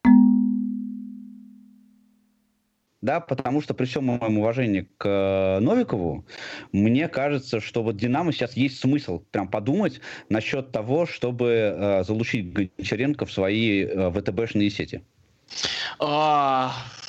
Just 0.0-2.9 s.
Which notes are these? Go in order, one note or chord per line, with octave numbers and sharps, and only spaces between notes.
G#3 B3